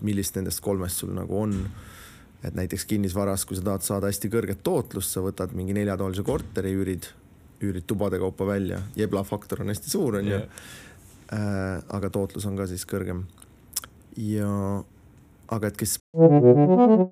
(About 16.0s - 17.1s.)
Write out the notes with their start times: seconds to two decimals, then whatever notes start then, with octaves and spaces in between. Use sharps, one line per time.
16.16 E3
16.25 D3
16.39 B2
16.52 D3
16.65 F#3
16.76 B3
16.85 A3
16.95 F#3